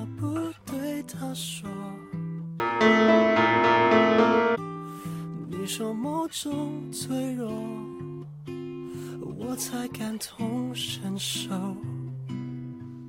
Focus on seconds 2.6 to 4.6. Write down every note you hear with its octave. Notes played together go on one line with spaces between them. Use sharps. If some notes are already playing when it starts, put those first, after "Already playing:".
Already playing: A#2
A3
E4
A#2
A#2
A3
A#3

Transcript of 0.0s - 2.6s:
不对他说，